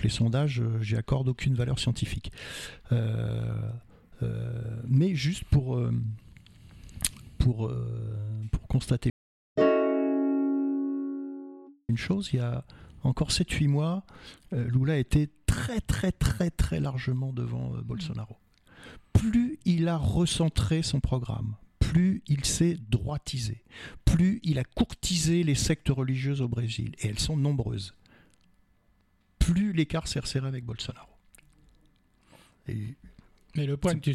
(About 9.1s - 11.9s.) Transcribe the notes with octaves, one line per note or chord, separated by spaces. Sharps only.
C#4 D#4 E4 F#4 A4 D#5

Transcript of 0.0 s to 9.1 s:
les sondages, j'y accorde aucune valeur scientifique. Mais juste pour pour pour constater